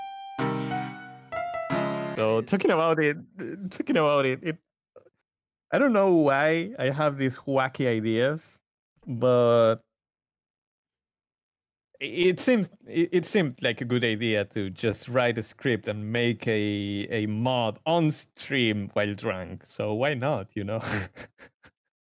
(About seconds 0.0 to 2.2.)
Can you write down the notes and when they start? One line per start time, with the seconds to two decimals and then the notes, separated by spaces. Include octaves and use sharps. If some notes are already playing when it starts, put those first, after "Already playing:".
Already playing: G5
0.38 C3 D#3 G3
0.71 F#5
1.32 E5
1.36 F5
1.54 E5
1.70 C#3 F3 G#3 E5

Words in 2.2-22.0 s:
so talking about it, talking about it, it. I don't know why I have these wacky ideas, but it seems it, it seemed like a good idea to just write a script and make a a mod on stream while drunk. So why not? You know.